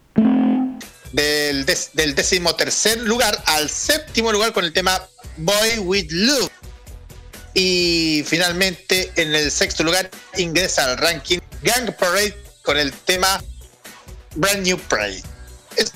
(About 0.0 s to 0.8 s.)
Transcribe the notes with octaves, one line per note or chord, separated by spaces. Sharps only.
A3 B3 C4